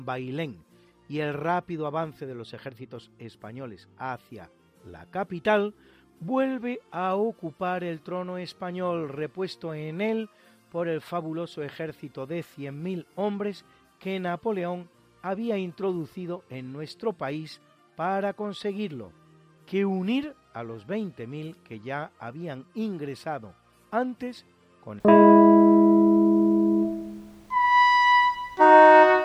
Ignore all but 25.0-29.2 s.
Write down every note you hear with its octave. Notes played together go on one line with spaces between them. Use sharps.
G#3 E4
B5
D#4 F#4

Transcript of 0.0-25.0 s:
Bailén y el rápido avance de los ejércitos españoles hacia la capital, vuelve a ocupar el trono español repuesto en él por el fabuloso ejército de 100.000 hombres que Napoleón había introducido en nuestro país para conseguirlo, que unir a los 20.000 que ya habían ingresado antes con